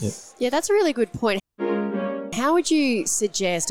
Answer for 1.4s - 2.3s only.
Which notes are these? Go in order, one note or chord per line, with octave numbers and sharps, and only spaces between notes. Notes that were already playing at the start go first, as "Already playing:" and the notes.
G#3 C#4 F4 A#4
G3 A#3 C#4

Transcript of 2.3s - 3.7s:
How would you suggest?